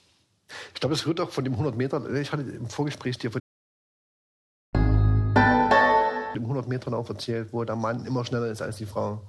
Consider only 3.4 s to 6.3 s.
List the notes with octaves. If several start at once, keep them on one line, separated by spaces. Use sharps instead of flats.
G#1 G#4
B3 A4 B4 G5
A4 C#5 D#5